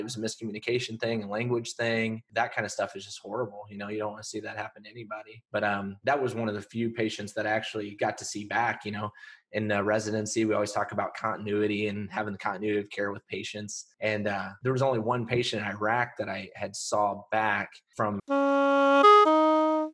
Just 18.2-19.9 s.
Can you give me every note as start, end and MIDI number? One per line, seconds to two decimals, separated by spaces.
18.30 19.02 61
19.03 19.21 68
19.25 19.84 63